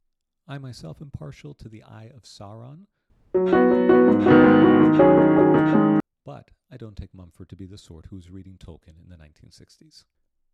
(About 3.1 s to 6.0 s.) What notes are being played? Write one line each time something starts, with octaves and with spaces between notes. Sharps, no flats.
F#3
B3 F#4
F#3
B3 F#4
G#2
D#3 B3 F#4
G#2
D#3 B3 F#4
D#3
F#3 C#4 G#4
D#3
F#3 C#4 G#4
D#3
G#3 C#4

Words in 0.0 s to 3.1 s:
I myself am partial to the Eye of Sauron,